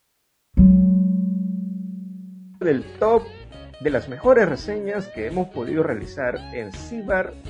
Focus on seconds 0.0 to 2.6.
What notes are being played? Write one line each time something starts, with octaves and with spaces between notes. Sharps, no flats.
F#3 G#3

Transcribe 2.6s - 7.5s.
del top de las mejores reseñas que hemos podido realizar en Cibar